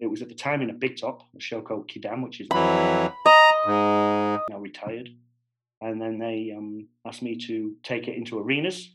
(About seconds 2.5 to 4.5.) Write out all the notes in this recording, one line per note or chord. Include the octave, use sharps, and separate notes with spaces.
F2 E3 F#3 B5
D#5 A#5
G#2